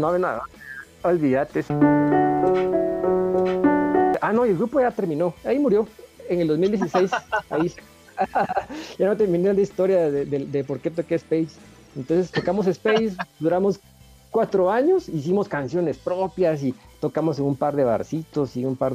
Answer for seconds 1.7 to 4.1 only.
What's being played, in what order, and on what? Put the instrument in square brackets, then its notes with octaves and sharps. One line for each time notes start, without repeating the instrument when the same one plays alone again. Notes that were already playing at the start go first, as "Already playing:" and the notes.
Already playing: [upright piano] D3
D4
F#4
F#3
E4
F#3
F#3
D4
F#4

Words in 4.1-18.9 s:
Ah, no, el grupo ya terminó. Ahí murió. En el 2016. ahí. ya no terminé la historia de, de, por qué toqué Space. Entonces tocamos Space, duramos cuatro años, hicimos canciones propias y tocamos en un par de barcitos y un par